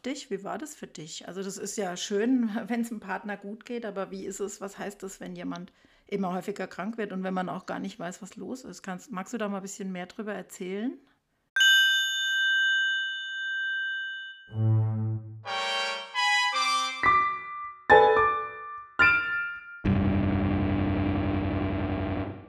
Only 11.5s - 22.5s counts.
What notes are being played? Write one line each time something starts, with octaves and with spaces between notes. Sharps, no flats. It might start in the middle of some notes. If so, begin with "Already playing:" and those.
G6 F#7
A2
G3 A3 A#4 C#5 G5
G#5 B5
C4 C5 D6
D6 B6
A4 B4 D5 G#5 A5 A6
D6
F6 A6 D7 E7
F1 B1 G2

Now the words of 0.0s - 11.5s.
dich. Wie war das für dich? Also das ist ja schön, wenn es einem Partner gut geht, aber wie ist es, was heißt das, wenn jemand immer häufiger krank wird und wenn man auch gar nicht weiß, was los ist? Kannst, magst du da mal ein bisschen mehr drüber erzählen?